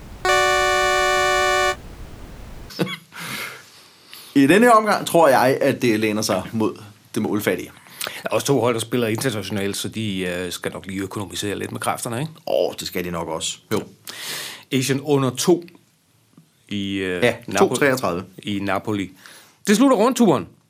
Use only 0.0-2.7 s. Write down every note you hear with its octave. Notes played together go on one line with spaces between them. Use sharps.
F#4 D5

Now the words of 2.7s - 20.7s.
I denne omgang tror jeg, at det læner sig mod det målfattige. Der er også to hold, der spiller internationalt, så de øh, skal nok lige økonomisere lidt med kræfterne, ikke? Åh, det skal de nok også. Jo. Asian under to i, øh, Ja, Napo- 2,33. i Napoli. Det slutter rundturen.